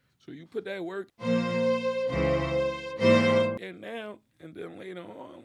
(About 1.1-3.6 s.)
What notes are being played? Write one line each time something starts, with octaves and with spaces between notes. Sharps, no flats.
A#2 F3 A#3 C5
C#2 C#3 E3 C5
G#2 E3 G3 A#3 C5